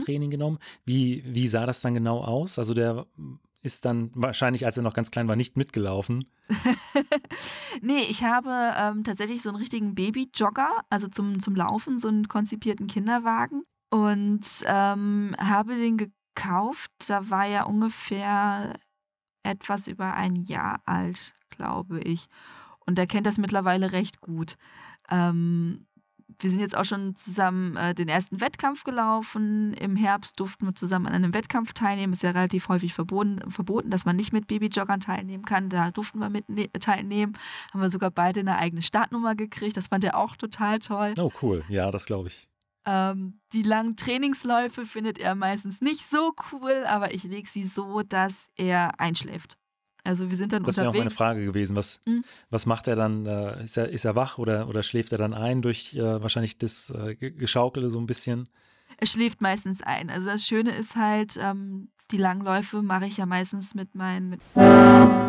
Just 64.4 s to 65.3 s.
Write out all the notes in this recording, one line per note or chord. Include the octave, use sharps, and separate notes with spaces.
A2 G3 B3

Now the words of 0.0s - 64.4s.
Training genommen. Wie, wie sah das dann genau aus? Also der ist dann wahrscheinlich, als er noch ganz klein war, nicht mitgelaufen. nee, ich habe ähm, tatsächlich so einen richtigen Baby-Jogger, also zum, zum Laufen, so einen konzipierten Kinderwagen. Und ähm, habe den gekauft. Da war er ungefähr etwas über ein Jahr alt, glaube ich. Und er kennt das mittlerweile recht gut. Ähm, wir sind jetzt auch schon zusammen äh, den ersten Wettkampf gelaufen. Im Herbst durften wir zusammen an einem Wettkampf teilnehmen. Ist ja relativ häufig verboten, verboten dass man nicht mit Babyjoggern teilnehmen kann. Da durften wir mit ne teilnehmen. Haben wir sogar beide eine eigene Startnummer gekriegt. Das fand er auch total toll. Oh, cool. Ja, das glaube ich. Ähm, die langen Trainingsläufe findet er meistens nicht so cool, aber ich lege sie so, dass er einschläft. Also wir sind dann das unterwegs. Das wäre auch meine Frage gewesen. Was, hm? was macht er dann? Äh, ist, er, ist er wach oder, oder schläft er dann ein durch äh, wahrscheinlich das äh, Geschaukel so ein bisschen? Er schläft meistens ein. Also das Schöne ist halt, ähm, die Langläufe mache ich ja meistens mit, mein, mit